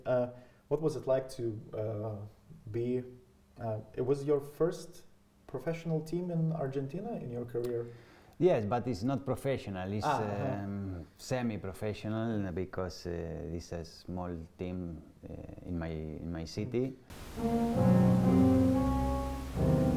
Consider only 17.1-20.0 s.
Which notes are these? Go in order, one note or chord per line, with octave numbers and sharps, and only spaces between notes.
D2 A#3
G#1 F#2 B2 F#3 C4 C#4
F#2 A#2 F#3 G3 C4
C2 C#4
B1 E2 C3 D#3 C4